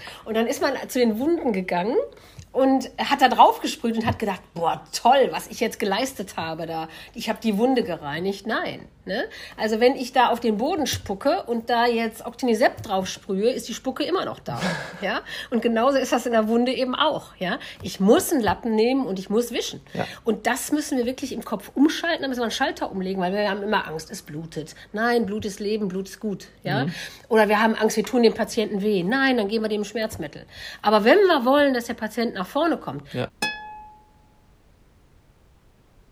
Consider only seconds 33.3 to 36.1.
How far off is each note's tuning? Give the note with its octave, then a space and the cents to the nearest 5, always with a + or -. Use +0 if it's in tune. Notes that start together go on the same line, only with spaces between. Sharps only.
G#5 +45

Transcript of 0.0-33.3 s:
Und dann ist man zu den Wunden gegangen und hat da drauf gesprüht und hat gedacht, boah, toll, was ich jetzt geleistet habe da. Ich habe die Wunde gereinigt. Nein. Ne? Also wenn ich da auf den Boden spucke und da jetzt Octinisept drauf sprühe, ist die Spucke immer noch da. ja? Und genauso ist das in der Wunde eben auch. Ja? Ich muss einen Lappen nehmen und ich muss wischen. Ja. Und das müssen wir wirklich im Kopf umschalten, da müssen wir einen Schalter umlegen, weil wir haben immer Angst, es blutet. Nein, Blut ist Leben, Blut ist gut. Ja? Mhm. Oder wir haben Angst, wir tun dem Patienten weh. Nein, dann geben wir dem Schmerzmittel. Aber wenn wir wollen, dass der Patient nach vorne kommt, ja.